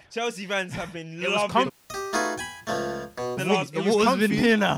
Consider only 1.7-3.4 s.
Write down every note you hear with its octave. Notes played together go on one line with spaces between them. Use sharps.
G4 D#5
A3 D#4 F4 F#4 G#4 B4
G5 G#5 B5
C#2 F3 A3
B2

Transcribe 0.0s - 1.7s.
Chelsea fans have been It was loving comfy.